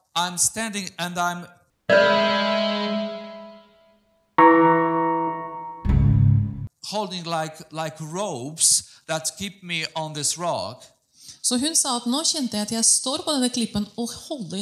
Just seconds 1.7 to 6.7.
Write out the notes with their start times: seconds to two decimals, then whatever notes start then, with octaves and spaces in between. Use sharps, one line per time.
1.90 G#3 C#5 D5 E5 B5 F6
4.38 E3 A#5 C#6
5.85 G#2 C#3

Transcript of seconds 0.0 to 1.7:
I'm standing and I'm